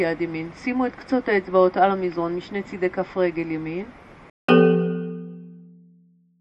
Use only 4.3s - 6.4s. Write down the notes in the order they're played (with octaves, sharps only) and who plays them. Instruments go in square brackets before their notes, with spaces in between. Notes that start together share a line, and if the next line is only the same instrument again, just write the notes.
[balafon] F3 B3 G4 A4 B4 G5